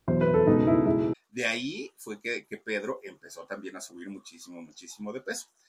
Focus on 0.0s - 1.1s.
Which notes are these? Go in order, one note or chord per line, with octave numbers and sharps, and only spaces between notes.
E2 B2 F#3 C5
B4
A4
C#2 B2 G#3 D#4
E4
B2 G#3 E4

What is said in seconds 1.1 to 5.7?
De ahí fue que, que, Pedro empezó también a subir muchísimo, muchísimo de peso.